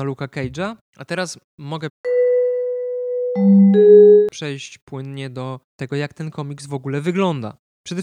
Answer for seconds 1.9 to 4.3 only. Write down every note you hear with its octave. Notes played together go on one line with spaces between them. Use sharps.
B4
G3
G#4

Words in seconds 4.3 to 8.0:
przejść płynnie do tego, jak ten komiks w ogóle wygląda. Przede